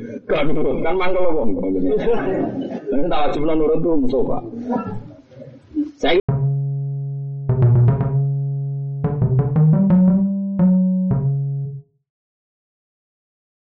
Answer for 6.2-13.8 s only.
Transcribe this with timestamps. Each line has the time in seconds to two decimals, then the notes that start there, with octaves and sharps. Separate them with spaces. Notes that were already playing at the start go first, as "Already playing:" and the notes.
6.29 C#3
7.49 C3
7.62 B2
7.75 B2
7.88 C#3
8.00 C#3
9.04 D3
9.22 C3
9.39 D3
9.56 D#3
9.73 G3
9.90 F#3
10.08 G3
10.59 F#3
11.11 C#3